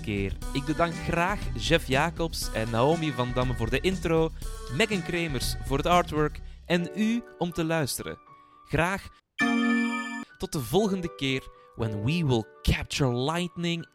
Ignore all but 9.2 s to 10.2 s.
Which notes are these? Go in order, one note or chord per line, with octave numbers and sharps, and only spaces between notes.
A#3 C#4 D#6 A6 D7 G7